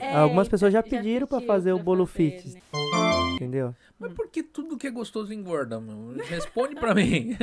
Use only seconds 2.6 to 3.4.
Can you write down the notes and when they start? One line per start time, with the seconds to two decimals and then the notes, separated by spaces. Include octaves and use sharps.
2.73 D3 C6
2.92 F3 A3 D4 D6
3.11 F2 C6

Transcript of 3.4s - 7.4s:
entendeu? Mas por que tudo que é gostoso engorda, meu? Responde pra mim.